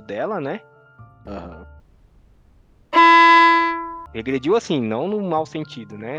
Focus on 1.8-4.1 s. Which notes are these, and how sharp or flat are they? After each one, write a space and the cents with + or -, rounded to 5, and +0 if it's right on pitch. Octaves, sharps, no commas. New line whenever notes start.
E4 +25